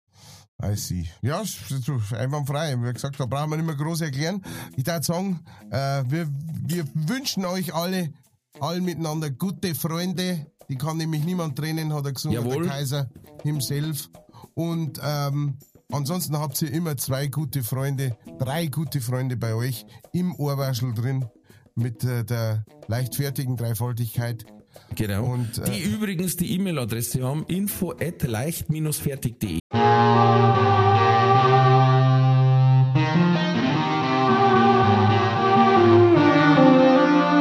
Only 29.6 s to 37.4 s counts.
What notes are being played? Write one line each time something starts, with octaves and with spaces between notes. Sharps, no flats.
A#2 G#4
G4
G#2
A#2
C3
D#3
F3
D#4
A#2
C3
D3
D#3 G4
C3
A#2
A#2
G#2
A#2
A#2 G4
A#2
G#2 F4
D#3 D4
F3 C4
D4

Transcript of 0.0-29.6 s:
I see. Ja, einwandfrei. Wie gesagt, da brauchen wir nicht mehr groß erklären. Ich darf sagen, äh, wir, wir wünschen euch alle, allen miteinander gute Freunde. Die kann nämlich niemand trennen, hat er gesungen, Jawohl. der Kaiser himself. Und ähm, ansonsten habt ihr immer zwei gute Freunde, drei gute Freunde bei euch im Ohrwaschel drin mit äh, der leichtfertigen Dreifaltigkeit. Genau. Und, äh, die übrigens die E-Mail-Adresse haben, info at leicht-fertig.de.